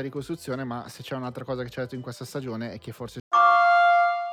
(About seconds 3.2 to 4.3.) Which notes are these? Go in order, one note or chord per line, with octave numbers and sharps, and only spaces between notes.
F5 A#5 C#6 D6